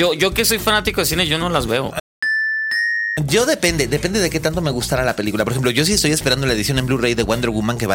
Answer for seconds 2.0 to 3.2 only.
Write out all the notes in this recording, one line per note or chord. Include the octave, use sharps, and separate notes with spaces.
A6
A#6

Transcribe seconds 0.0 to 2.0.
Yo, yo que soy fanático de cine, yo no las veo.